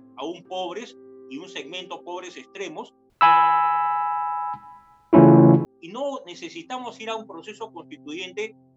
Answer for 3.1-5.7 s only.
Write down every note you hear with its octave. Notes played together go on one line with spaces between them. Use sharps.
G#5 B5 E6
C#3 E3 A3 C#4 E4 F4